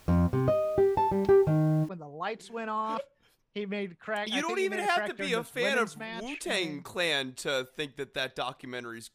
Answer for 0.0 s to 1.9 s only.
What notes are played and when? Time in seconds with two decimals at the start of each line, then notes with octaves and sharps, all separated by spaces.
0.08 F2
0.33 C3
0.48 D#5
0.78 G4
0.97 A5
1.12 G3
1.29 G4
1.47 D#3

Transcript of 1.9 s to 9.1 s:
when the lights went off. He made crack. You don't even have to be a fan of. Wu Tang Clan to think that that documentary's.